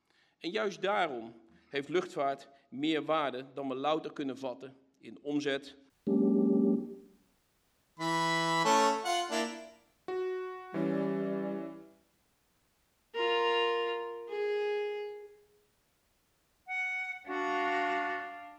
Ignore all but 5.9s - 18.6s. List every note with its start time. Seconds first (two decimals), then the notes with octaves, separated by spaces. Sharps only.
6.07 F#3 G#3 A#3 C#4 D4 G4
8.00 E3 B5
8.65 A3 C#4 A4
9.05 F4 F#5
9.31 A#3 D4 E4
10.08 F#4
10.74 E3 G3 C#4 D5
13.15 F4 A#4
14.29 G#4
16.67 F#5
17.27 D4 F#4 F5